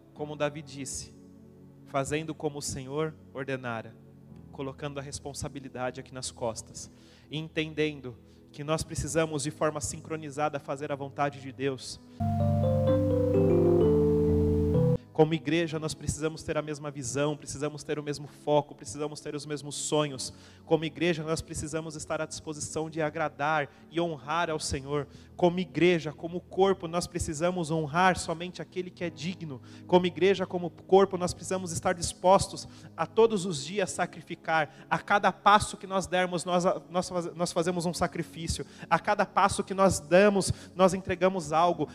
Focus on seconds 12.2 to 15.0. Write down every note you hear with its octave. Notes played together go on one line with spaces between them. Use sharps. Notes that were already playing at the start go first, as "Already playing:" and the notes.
Already playing: G2 D3 A3 F5
G2 D3 A3 D5
C5
G2 E3 B3 D4 C5
B4
G2 E3 B3 D4 G4
F4
F4
F2 E3 A3 D4 A4
F2 E3 A3 D4
C3 E3 B3 B4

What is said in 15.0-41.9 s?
como igreja, nós precisamos ter a mesma visão, precisamos ter o mesmo foco, precisamos ter os mesmos sonhos. Como igreja, nós precisamos estar à disposição de agradar e honrar ao Senhor. Como igreja, como corpo, nós precisamos honrar somente aquele que é digno. Como igreja, como corpo, nós precisamos estar dispostos a todos os dias sacrificar. A cada passo que nós dermos, nós, nós, nós fazemos um sacrifício. A cada passo que nós damos, nós entregamos algo.